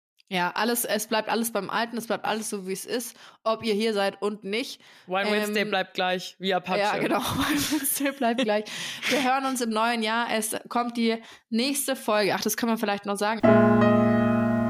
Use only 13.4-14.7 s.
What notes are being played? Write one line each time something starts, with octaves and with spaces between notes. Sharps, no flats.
A#2 G#3 E5
D#5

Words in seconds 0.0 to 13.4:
Ja, alles, es bleibt alles beim Alten, es bleibt alles so, wie es ist, ob ihr hier seid und nicht. Wine Ähm, Wednesday bleibt gleich, wie Apache. Ja, genau. Wednesday bleibt gleich. Wir hören uns im neuen Jahr. Es kommt die nächste Folge. Ach, das kann man vielleicht noch sagen.